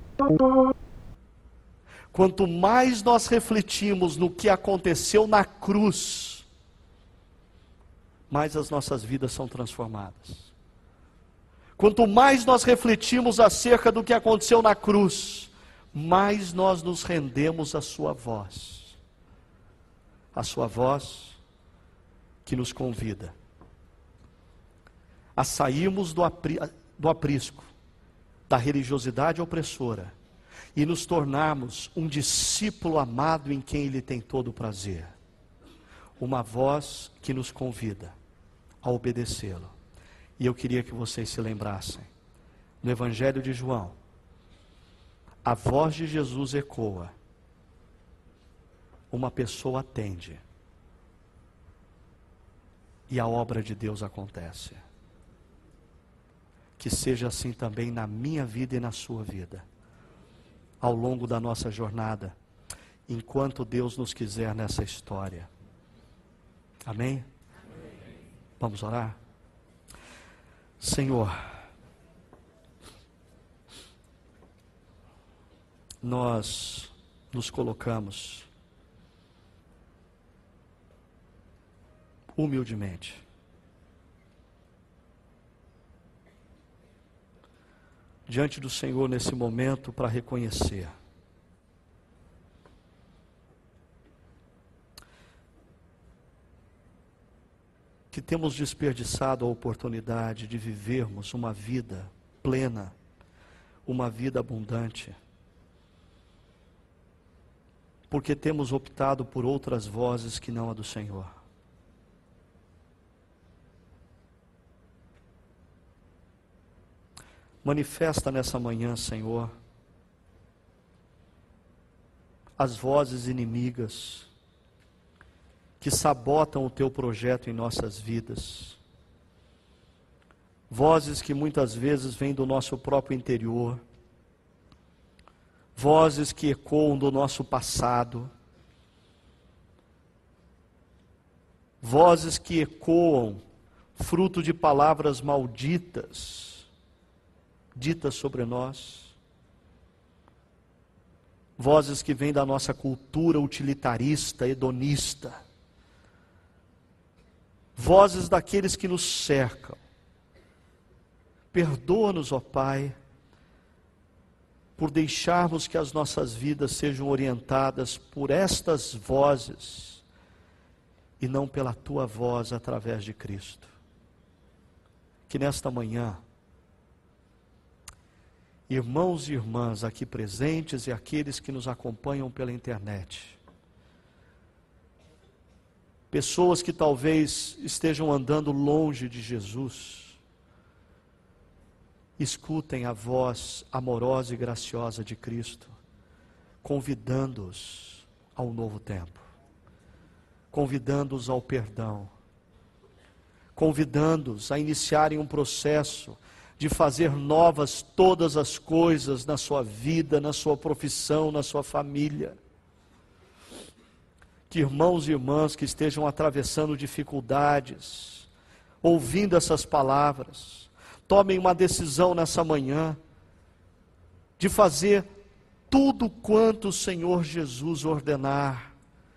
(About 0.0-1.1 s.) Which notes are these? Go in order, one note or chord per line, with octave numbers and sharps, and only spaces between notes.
C#4
D#3
C4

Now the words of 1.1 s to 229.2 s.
Quanto mais nós refletimos no que aconteceu na cruz, mais as nossas vidas são transformadas. Quanto mais nós refletimos acerca do que aconteceu na cruz, mais nós nos rendemos à Sua voz. A Sua voz que nos convida a sairmos do, apri do aprisco, da religiosidade opressora e nos tornarmos um discípulo amado em quem Ele tem todo o prazer. Uma voz que nos convida a obedecê-lo. E eu queria que vocês se lembrassem. No Evangelho de João, a voz de Jesus ecoa. Uma pessoa atende. E a obra de Deus acontece. Que seja assim também na minha vida e na sua vida. Ao longo da nossa jornada. Enquanto Deus nos quiser nessa história. Amém? Vamos orar? Senhor, nós nos colocamos humildemente. Diante do Senhor nesse momento para reconhecer. Que temos desperdiçado a oportunidade de vivermos uma vida plena, uma vida abundante, porque temos optado por outras vozes que não a do Senhor. Manifesta nessa manhã, Senhor, as vozes inimigas que sabotam o teu projeto em nossas vidas. Vozes que muitas vezes vêm do nosso próprio interior, vozes que ecoam do nosso passado, vozes que ecoam fruto de palavras malditas ditas sobre nós, vozes que vêm da nossa cultura utilitarista, hedonista. Vozes daqueles que nos cercam. Perdoa-nos, ó Pai, por deixarmos que as nossas vidas sejam orientadas por estas vozes e não pela tua voz através de Cristo. Que nesta manhã, irmãos e irmãs aqui presentes e aqueles que nos acompanham pela internet, pessoas que talvez estejam andando longe de Jesus, escutem a voz amorosa e graciosa de Cristo, convidando-os ao novo tempo, convidando-os ao perdão, convidando-os a iniciarem um processo de fazer novas todas as coisas na sua vida, na sua profissão, na sua família. Que irmãos e irmãs que estejam atravessando dificuldades, ouvindo essas palavras, tomem uma decisão nessa manhã de fazer tudo quanto o Senhor Jesus ordenar,